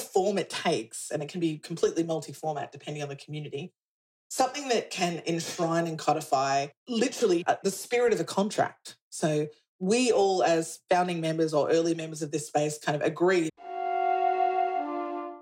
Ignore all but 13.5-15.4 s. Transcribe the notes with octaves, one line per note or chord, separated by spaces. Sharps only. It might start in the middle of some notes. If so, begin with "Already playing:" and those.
F#4 F5
D4 F4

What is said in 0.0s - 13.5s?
form it takes, and it can be completely multi-format depending on the community, something that can enshrine and codify literally uh, the spirit of a contract. So we all, as founding members or early members of this space, kind of agree